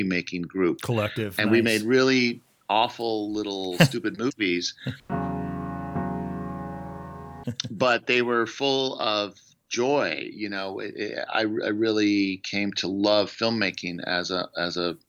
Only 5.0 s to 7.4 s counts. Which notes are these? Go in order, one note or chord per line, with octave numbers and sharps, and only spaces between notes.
E2 C#3 F#3
E2 C#3 F#3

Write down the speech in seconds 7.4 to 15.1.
but they were full of joy. You know, it, it, I, I really came to love filmmaking as a as a